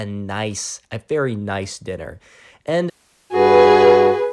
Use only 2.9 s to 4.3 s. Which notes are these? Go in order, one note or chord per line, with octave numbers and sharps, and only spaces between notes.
G2 F#4 G#4 B4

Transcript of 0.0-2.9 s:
nice, a very nice dinner. And